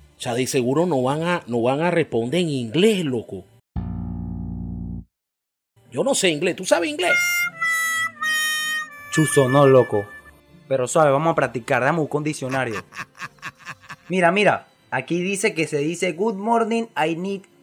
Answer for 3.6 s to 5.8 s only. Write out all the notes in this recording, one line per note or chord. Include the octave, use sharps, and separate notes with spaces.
A#1 F#2